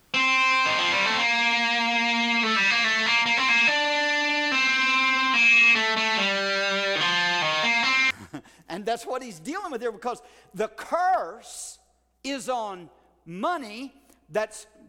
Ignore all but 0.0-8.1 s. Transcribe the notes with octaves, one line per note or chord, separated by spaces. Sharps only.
C4
D#3
F3
G3
A3
A#3
A3
G3
A#3
A3
A#3
A#3
C4
A#3
D4
C4
A#3
A3
A3
G3
D#3
F3
D#3
A#3
C4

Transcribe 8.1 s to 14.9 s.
and that's what he's dealing with here, because the curse is on money that's